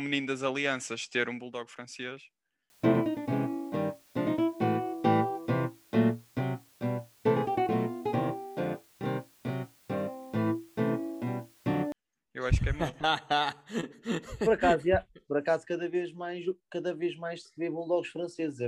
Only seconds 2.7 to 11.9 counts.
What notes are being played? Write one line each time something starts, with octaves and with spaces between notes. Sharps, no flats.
E2 C3 F3 A3 E4
E4
D#4
D4
C3 E3 G#3 C#4
G2 D#3 G3
C3 F3 G#3 D4
D#4
E4
A2 E3 G#3 F#4
A2 E3 G3 G4
F2 C3 E3
A#2 F#3 A3
C3 D#3 F#3
B2 G3
C3 E3 A3 A4
G#4
G4
F#4
B2 F#3 A3 F4
G#4
E2 C3 D#3 G4
F2 D3 F3 G#3
C3 D#3 G3
C3 D#3 F#3
G2 D#3 G3 C4
A2 E3 A3
C3 E3 A3 C#4
B2
G3
F2 D3 F#3 D4